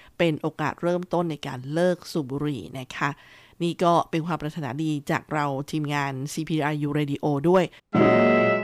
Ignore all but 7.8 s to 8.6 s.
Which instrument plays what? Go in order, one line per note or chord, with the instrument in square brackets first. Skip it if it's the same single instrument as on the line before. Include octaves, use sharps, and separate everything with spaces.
[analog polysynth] A#2 [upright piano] F#3 F#4 [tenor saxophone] G#3 [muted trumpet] E5